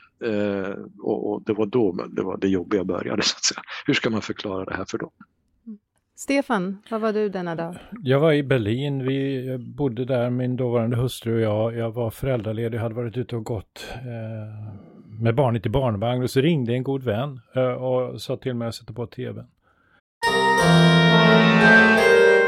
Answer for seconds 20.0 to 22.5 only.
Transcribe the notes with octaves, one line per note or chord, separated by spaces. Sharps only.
C2 A#4 A#5
F2 E3 A#4 C5
F#2 G#3 A3
G#2 G5
G3 A#4 C5 C#5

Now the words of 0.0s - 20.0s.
Eh, och, och, det var då det, var det jobbiga började. Så att säga. Hur ska man förklara det här för dem? Stefan, var var du denna dag? Jag var i Berlin. Vi bodde där, min dåvarande hustru och jag. Jag var föräldraledig, hade varit ute och gått eh, med barnet i barnvagn. Och så ringde en god vän eh, och sa till mig att sätta på tvn.